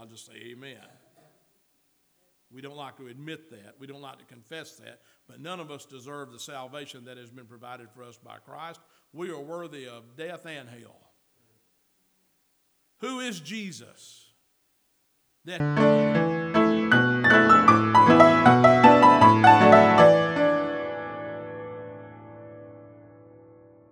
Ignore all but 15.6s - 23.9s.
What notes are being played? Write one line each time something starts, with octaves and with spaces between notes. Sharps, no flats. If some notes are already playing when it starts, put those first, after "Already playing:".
Already playing: D3
A3 D4
E3
A3 E4
B2 F#6
A6
A3 E4 F#6
E6
A2 D6
B5
E3 B3 E4
E5
B2 F#5
E5
B3 D4 A5
B5
A2 B5
F#5
A5
F#3 A3 D4
E5
E3 D5
D4